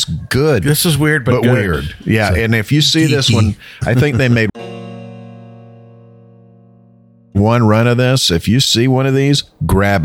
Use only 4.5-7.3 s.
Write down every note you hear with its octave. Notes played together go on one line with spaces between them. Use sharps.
A#2 F#3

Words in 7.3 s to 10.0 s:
one run of this. If you see one of these, grab